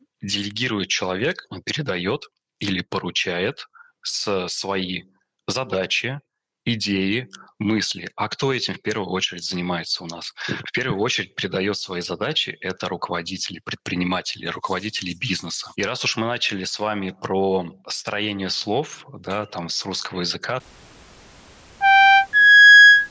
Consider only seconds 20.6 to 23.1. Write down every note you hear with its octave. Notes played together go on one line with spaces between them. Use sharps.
G5
G#6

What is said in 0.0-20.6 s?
делегирует человек, он передает или поручает с свои задачи, идеи, мысли. А кто этим в первую очередь занимается у нас? В первую очередь передает свои задачи это руководители, предприниматели, руководители бизнеса. И раз уж мы начали с вами про строение слов, да, там с русского языка,